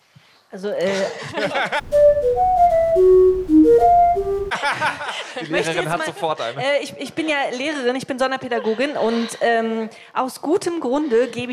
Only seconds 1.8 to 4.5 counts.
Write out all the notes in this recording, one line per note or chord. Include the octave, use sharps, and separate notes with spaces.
D5
B4
F#5
F5
E5
F#4
D#4
A#4
F5
G4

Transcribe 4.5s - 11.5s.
Die Lehrerin hat mal- sofort eine. Äh, ich, ich bin ja Lehrerin, ich bin Sonderpädagogin und ähm, aus gutem Grunde gebe